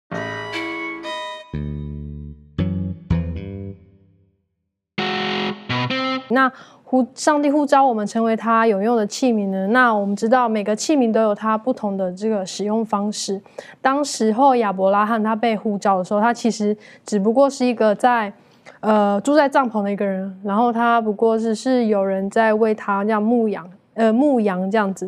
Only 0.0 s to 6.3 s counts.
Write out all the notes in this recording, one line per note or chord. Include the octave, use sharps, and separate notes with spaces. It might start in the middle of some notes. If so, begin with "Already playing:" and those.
A1 D#4 G#4 B5
E4 C#6
D#5 B5
D2
F#2 E3 F#3
E2 E3 F3
G2
G#3 F#4
B2
C4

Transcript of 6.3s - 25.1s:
那呼上帝呼召我们成为他有用的器皿呢？那我们知道每个器皿都有它不同的这个使用方式。当时候亚伯拉罕他被呼召的时候，他其实只不过是一个在呃住在帐篷的一个人，然后他不过是是有人在为他这样牧养呃牧羊这样子。